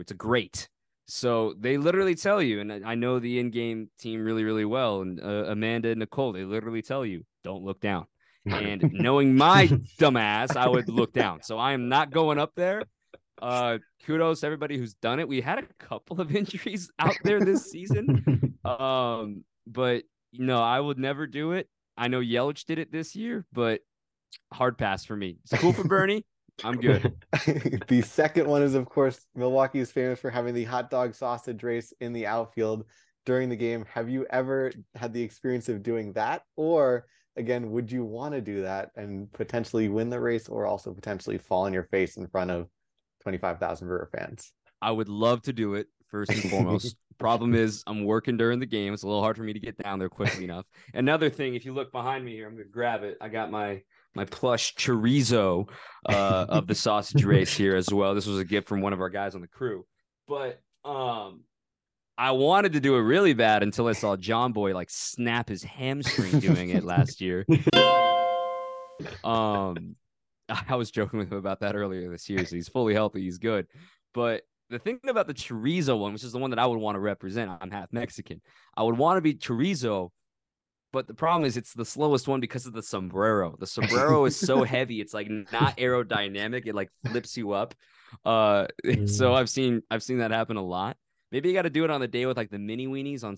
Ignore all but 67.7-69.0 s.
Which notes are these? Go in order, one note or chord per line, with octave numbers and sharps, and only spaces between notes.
C5 F5